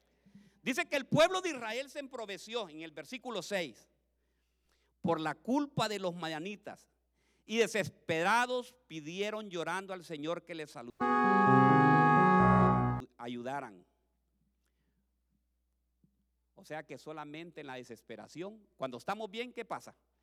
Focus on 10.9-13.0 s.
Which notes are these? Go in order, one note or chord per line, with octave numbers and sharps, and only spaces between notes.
B3 F#4 G#4
G3
C3
D#3
B3
F#3
B1
B2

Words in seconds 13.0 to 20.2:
ayudaran. O sea que solamente en la desesperación, cuando estamos bien, ¿qué pasa?